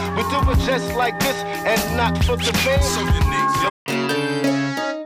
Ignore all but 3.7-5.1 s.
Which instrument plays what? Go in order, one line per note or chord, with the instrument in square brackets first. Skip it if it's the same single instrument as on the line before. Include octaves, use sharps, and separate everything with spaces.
[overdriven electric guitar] C#3 [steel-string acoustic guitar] F#3 A#3 E4
[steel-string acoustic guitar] D3 A4 [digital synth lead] G6
[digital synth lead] C#4 [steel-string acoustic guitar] C#5 E5
[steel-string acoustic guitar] D#4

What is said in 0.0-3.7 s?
We do it just like this and not for the fame. So unique, yo.